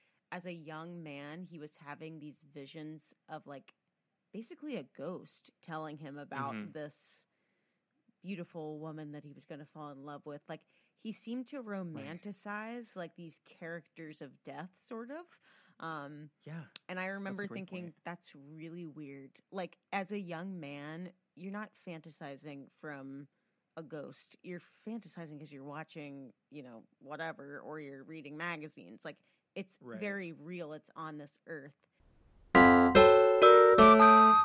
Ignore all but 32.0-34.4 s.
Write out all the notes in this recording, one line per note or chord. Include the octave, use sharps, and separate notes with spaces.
F2 F#5 B5 C6 B6
F#4 A4 C5 C#5 G5
F#4 A#4 D5 E6
A3 C#5 D6 D7
A5 D#6 G6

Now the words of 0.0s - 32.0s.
as a young man he was having these visions of like basically a ghost telling him about Mhm. this beautiful woman that he was going to fall in love with like he seemed to romanticize like these characters of death sort of um Yeah, and i remember great thinking point. that's really weird. Like as a young man you're not fantasizing from a ghost. You're fantasizing because you're watching you know whatever or you're reading magazines. Like it's Right. very real. It's on this earth.